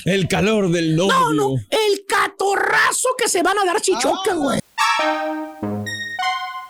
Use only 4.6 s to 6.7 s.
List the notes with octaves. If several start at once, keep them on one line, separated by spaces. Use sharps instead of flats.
A5 A#5 C#6 D6 E6 G#6
D#4 G5
G#2
A#6
F#5 C6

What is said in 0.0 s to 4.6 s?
El calor del novio. No, no, el catorrazo que se van a dar chichocan, güey.